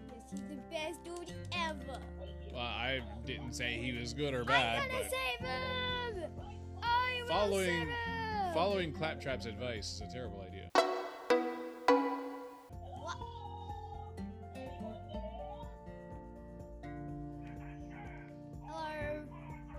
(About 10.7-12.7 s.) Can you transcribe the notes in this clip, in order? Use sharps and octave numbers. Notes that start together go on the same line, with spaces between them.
F#4 E5
B3 E4
C#4 B4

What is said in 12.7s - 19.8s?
What? Hello.